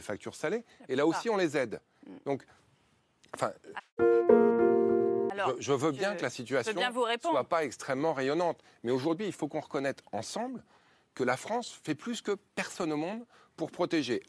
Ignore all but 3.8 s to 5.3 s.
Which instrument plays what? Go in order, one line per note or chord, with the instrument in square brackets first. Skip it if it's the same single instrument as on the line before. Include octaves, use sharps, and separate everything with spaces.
[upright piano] F4 [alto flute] A#4
[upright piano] A#3 [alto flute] G#4
[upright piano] F4 [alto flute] G4
[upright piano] F4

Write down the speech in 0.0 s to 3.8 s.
factures salées, et là aussi on les aide. Mm. Donc, enfin,